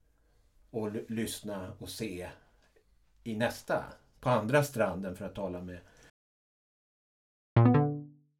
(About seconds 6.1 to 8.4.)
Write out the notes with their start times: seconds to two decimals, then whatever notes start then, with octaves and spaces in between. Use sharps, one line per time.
7.56 A#2
7.65 B3
7.74 D3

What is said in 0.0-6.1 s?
och lyssna och se i nästa, på andra stranden för att tala med.